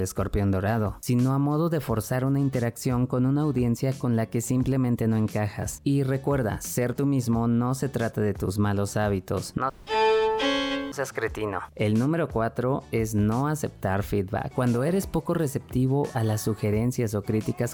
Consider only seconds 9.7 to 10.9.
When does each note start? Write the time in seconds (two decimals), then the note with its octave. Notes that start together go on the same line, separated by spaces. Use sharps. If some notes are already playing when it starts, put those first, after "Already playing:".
9.87 A3 A4
10.38 C#4 C5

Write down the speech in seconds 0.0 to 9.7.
escorpión dorado, sino a modo de forzar una interacción con una audiencia con la que simplemente no encajas. Y recuerda, ser tú mismo no se trata de tus malos hábitos. No